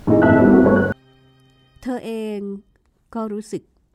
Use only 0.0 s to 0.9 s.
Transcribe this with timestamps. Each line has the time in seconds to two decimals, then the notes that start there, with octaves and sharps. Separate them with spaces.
0.07 A1 A#2 D#4 G#4
0.22 G#1 F2 A3 E5 A5 F#6
0.37 G3 A3 B3 C#4 E4
0.51 A#3 C4 F#4
0.64 G1 A3 A4 B4 C#5
0.76 F#6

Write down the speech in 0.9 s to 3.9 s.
เธอเองก็รู้สึก